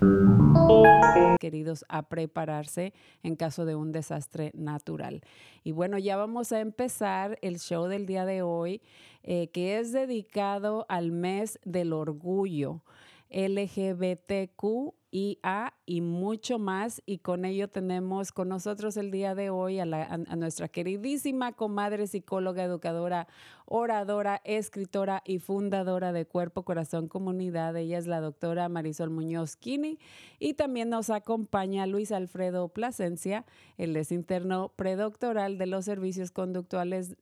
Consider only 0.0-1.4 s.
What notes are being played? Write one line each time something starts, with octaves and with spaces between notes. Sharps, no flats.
G2
A#1
D2
E4
A3
G#5
A#4
F3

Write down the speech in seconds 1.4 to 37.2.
queridos a prepararse en caso de un desastre natural. Y bueno, ya vamos a empezar el show del día de hoy, eh, que es dedicado al mes del orgullo. LGBTQIA y mucho más. Y con ello tenemos con nosotros el día de hoy a, la- nuestra queridísima comadre psicóloga, educadora, oradora, escritora y fundadora de Cuerpo, Corazón, Comunidad. Ella es la doctora Marisol Muñoz Kini. Y también nos acompaña Luis Alfredo Plasencia. Él es interno predoctoral de los servicios conductuales